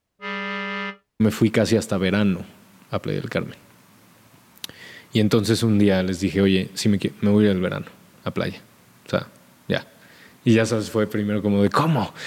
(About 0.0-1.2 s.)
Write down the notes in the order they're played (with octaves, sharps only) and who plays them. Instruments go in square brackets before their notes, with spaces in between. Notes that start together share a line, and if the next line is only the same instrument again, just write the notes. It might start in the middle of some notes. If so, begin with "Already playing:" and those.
[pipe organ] G3 G#4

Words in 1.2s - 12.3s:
me fui casi hasta verano a Playa del Carmen. Y entonces un día les dije, oye, sí me, me voy al verano a playa. O sea, ya. Y ya sabes, fue primero como de, ¿cómo?